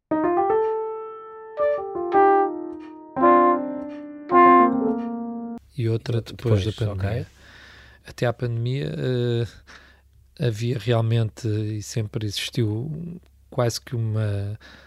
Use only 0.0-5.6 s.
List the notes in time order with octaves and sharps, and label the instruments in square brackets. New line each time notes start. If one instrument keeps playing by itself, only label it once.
[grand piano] D#4
F4
G4
A4
[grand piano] A4 [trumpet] D5
[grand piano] G4
F4
[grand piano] D#4 [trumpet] G4
[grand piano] C4
[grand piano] D4 [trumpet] F4
[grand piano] C4 [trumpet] F4
[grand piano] C4
A#3
C4
A3
A#3